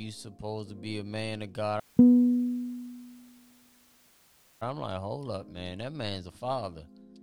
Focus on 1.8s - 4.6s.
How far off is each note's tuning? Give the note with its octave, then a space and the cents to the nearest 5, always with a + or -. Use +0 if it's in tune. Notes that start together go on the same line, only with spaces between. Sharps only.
B3 -10